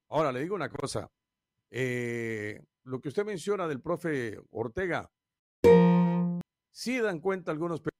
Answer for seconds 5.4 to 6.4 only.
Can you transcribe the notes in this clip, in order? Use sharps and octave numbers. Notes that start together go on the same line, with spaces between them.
F3 A#4